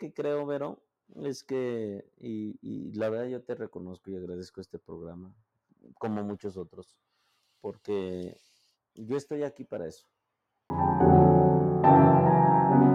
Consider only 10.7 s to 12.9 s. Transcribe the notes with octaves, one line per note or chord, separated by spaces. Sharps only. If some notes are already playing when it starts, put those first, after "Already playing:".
Already playing: F2 D3 F3 G#3 G#5 A#5 B5
G5 A5
F2 D3 F#3 A3 F#5 G#5
F#2 C#3 E3 G5 A5
G#5 A#5
C#3 F#3 B3